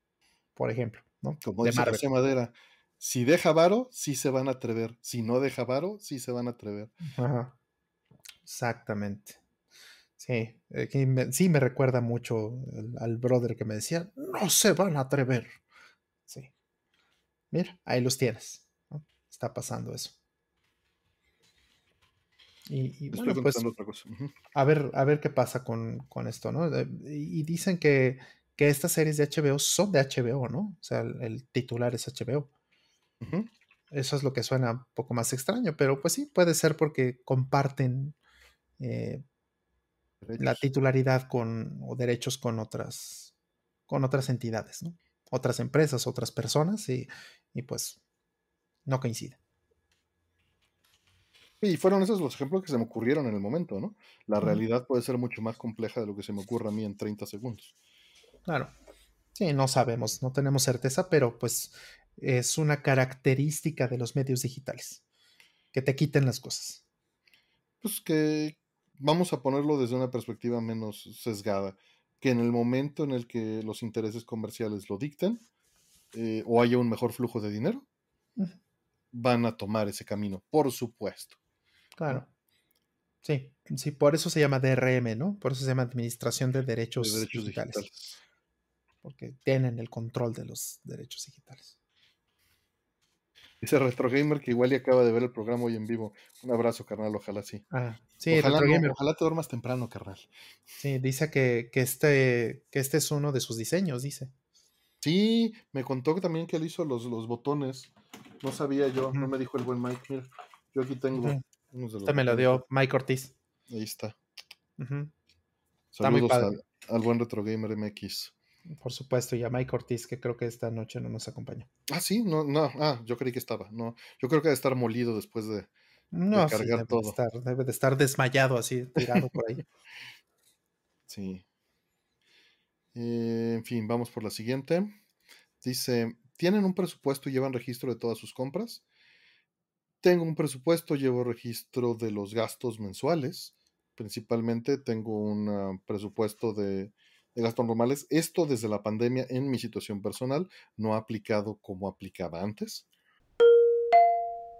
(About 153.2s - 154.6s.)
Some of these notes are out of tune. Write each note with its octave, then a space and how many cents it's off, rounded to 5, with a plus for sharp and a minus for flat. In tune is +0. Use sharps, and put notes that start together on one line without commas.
A#4 +15
F5 -15